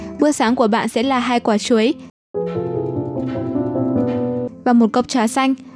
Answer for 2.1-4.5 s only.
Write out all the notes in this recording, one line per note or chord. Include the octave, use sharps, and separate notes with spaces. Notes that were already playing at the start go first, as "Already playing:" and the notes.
F3 G#4 B4
C3 F4 A4
C3 E4 G#4
C3 D4 F4
B2 C4 E4
B2 C4 E4
B2 D4 F4
B2 C4 E4
B2 B3 D4
B2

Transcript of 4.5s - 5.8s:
và một cốc trà xanh.